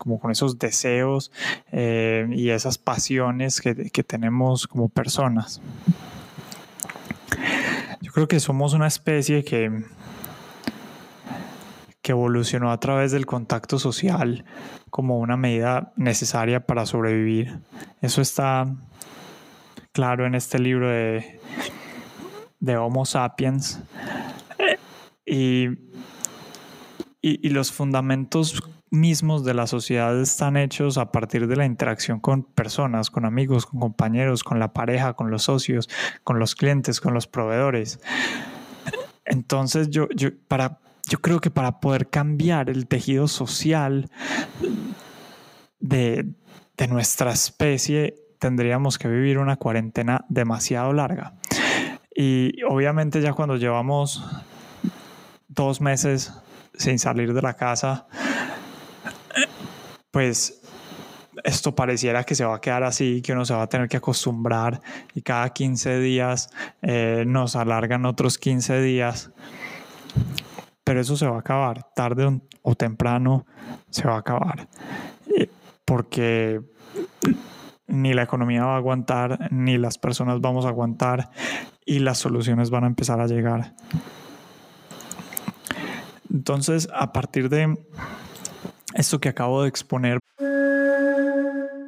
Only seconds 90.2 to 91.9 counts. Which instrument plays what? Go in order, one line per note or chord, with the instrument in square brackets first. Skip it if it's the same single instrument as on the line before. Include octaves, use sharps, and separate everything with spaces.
[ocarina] C#4 [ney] C#5